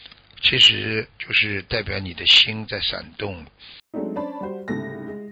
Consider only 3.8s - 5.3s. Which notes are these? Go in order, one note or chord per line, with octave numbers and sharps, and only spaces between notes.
F#3 G#3 A3 C4 D4 D#4
C#4 D4 C5 D5 A5 B5
G3 F#4 C5
C2 G#2 C#3 A3 A#6
G#3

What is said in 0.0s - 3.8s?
其实就是代表你的心在闪动，